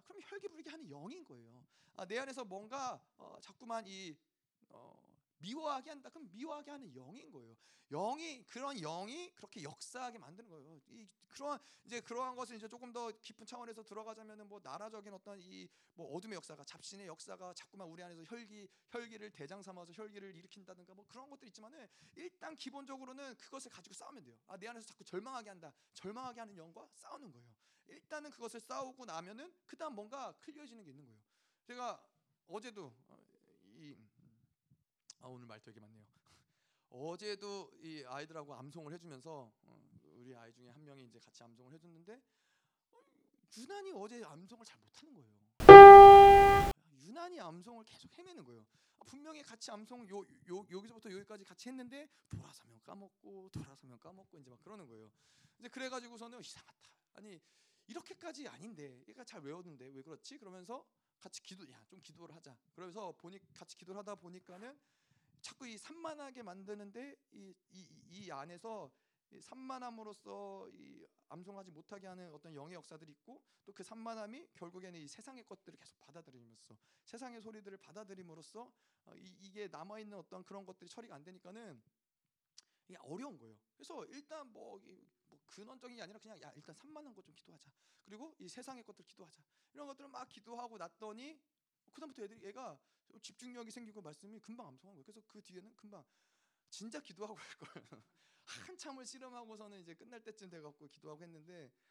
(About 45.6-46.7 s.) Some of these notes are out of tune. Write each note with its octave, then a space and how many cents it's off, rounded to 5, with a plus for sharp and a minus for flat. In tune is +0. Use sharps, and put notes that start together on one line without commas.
G4 +25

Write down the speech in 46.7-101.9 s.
유난히 암송을 계속 헤매는 거예요. 아, 분명히 같이 암송 요, 요 여기서부터 여기까지 같이 했는데 돌아서면 까먹고 돌아서면 까먹고 이제 막 그러는 거예요. 이제 그래가지고서는 이상하다. 아니 이렇게까지 아닌데 얘가 잘 외웠는데 왜 그렇지? 그러면서 같이 기도 야 좀 기도를 하자. 그래서 보니 같이 기도를 하다 보니까는 자꾸 이 산만하게 만드는데 이, 이, 이 안에서 이 산만함으로써 이 암송하지 못하게 하는 어떤 영의 역사들이 있고 또 그 산만함이 결국에는 이 세상의 것들을 계속 받아들이면서 세상의 소리들을 받아들임으로써 어, 이, 게 남아 있는 어떤 그런 것들이 처리가 안 되니까는 이게 어려운 거예요. 그래서 일단 뭐, 뭐 근원적인 게 아니라 그냥 야 일단 산만한 것 좀 기도하자. 그리고 이 세상의 것들 기도하자. 이런 것들을 막 기도하고 났더니 그다음부터 애들이 얘가 집중력이 생기고 말씀이 금방 암송한 거예요. 그래서 그 뒤에는 금방 진짜 기도하고 할 거예요. 한참을 씨름하고서는 이제 끝날 때쯤 돼갖고 기도하고 했는데